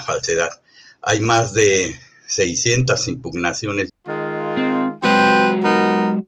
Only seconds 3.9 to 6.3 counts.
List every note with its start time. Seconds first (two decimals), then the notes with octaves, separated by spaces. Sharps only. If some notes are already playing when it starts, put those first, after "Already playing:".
4.07 D#3 G#3 F4
4.57 C4
5.03 F#3 G#3 C4 F#4 B4 G5
5.64 B3 D#4 A#4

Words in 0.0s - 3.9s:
falsedad. Hay más de 600 impugnaciones